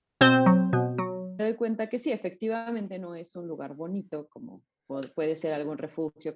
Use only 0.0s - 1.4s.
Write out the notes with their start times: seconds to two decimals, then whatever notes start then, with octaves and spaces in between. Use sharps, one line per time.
0.21 B2 C4 C5
0.46 F#3
0.73 B2
0.98 F#3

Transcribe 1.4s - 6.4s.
doy cuenta que sí, efectivamente no es un lugar bonito como puede ser algún refugio